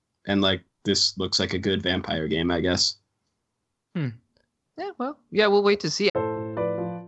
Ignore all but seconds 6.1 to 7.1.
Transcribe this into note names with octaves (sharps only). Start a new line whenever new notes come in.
A2 A4 C5
A2
F3 B4 D5
F3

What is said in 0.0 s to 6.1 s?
and like this looks like a good vampire game, I guess. Yeah, Yeah, well, yeah, we'll wait to see.